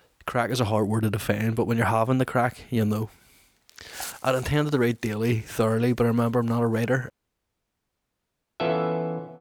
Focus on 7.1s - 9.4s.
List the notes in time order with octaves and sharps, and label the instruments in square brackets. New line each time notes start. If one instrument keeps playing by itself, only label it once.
[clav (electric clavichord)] E3 B3 C#4 F4 A4 E5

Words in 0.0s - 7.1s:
Crack is a hard word to define, but when you're having the crack, you know. I'd intended to write daily, thoroughly, but I remember I'm not a writer.